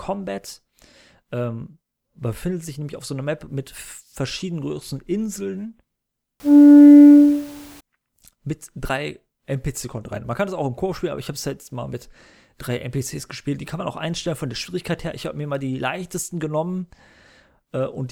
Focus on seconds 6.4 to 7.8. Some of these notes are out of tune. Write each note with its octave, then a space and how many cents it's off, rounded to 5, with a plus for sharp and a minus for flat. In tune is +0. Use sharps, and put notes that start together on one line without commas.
D4 -20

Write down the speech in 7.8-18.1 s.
mit drei NPC-Konten rein. Man kann das auch im Koop spielen, aber ich habe es jetzt mal mit drei NPCs gespielt. Die kann man auch einstellen von der Schwierigkeit her. Ich habe mir mal die leichtesten genommen äh, und